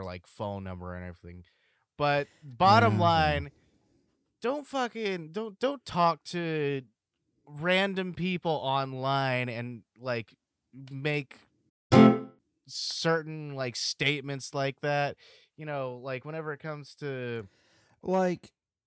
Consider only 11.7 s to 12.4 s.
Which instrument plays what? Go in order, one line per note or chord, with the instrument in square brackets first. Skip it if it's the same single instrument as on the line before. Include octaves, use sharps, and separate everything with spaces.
[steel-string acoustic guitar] C3 F3 A3